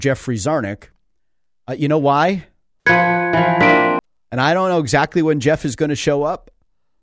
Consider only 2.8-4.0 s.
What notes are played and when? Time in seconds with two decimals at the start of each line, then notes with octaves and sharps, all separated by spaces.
2.86 F3 B4 G#6 C#7
3.33 E3 F3
3.61 A#3 C4 D4 B6 D7